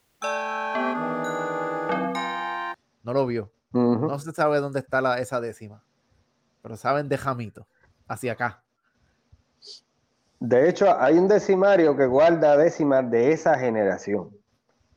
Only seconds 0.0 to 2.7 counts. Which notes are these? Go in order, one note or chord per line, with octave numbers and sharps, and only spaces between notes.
A3 D5 G5 G#5 E6
B3 C4 G4
D#3 E3 D4 G#4
F#6
F#3 C4
F4 G5 G#5 A#5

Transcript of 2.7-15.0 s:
no lo vio. No se sabe dónde está la, esa décima, pero saben de Jamito, hacia acá. De hecho, hay un decimario que guarda décimas de esa generación.